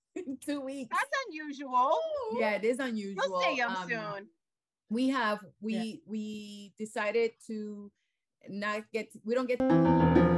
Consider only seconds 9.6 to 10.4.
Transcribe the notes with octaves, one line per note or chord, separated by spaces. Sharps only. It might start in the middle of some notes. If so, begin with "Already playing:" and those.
Already playing: C4
E3
E2
E1
F3